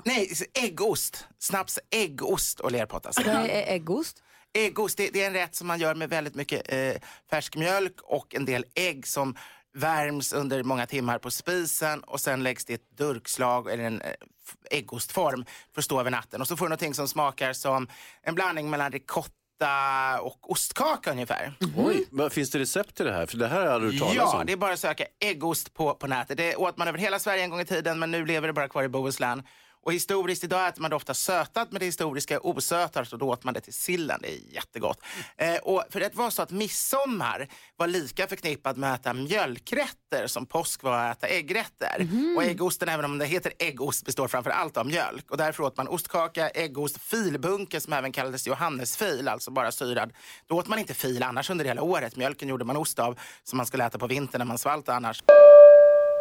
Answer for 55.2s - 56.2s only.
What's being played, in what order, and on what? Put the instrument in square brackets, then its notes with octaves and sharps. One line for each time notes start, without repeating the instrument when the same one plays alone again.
[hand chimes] D5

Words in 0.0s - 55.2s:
Nej, äggost. Snaps, äggost och lerpottasill. Vad är äggost? Äggost, det, det är en rätt som man gör med väldigt mycket eh, färsk mjölk och en del ägg som värms under många timmar på spisen och sen läggs det i ett durkslag eller en eh, äggostform för att stå över natten. Och så får du någonting som smakar som en blandning mellan ricotta och ostkaka ungefär. Oj, men finns det recept till det här? För det här har hört talas Ja, om. det är bara att söka äggost på, på nätet. Det åt man över hela Sverige en gång i tiden men nu lever det bara kvar i Bohuslän. Och historiskt, idag äter man det ofta sötat men det historiska är osötat så då åt man det till sillen. Det är jättegott. Eh, och för det var så att midsommar var lika förknippat med att äta mjölkrätter som påsk var att äta äggrätter. Och äggosten, även om det heter äggost, består framför allt av mjölk. Och därför åt man ostkaka, äggost, filbunke som även kallades johannesfil, alltså bara syrad. Då åt man inte fil annars under hela året. Mjölken gjorde man ost av som man skulle äta på vintern när man svalt annars.